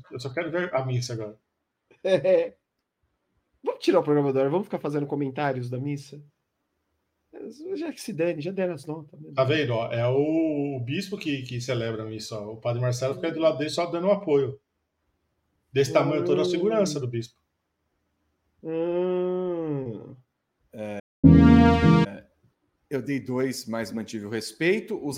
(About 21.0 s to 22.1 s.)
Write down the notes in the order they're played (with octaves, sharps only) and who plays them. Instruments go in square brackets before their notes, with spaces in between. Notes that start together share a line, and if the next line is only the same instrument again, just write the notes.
[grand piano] E2 C#3 E3 G#3 C#4 [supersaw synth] A#3
[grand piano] C#3 E3 G#3 C#4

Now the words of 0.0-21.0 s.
eu só quero ver a missa agora. É. Vamos tirar o programa do ar, vamos ficar fazendo comentários da missa? Já que se dane, já deram as notas. né? Tá vendo? Ó, é o, bispo que, que celebra a missa. Ó. O padre Marcelo fica do lado dele só dando um apoio. Desse tamanho, toda a segurança do bispo. Hum,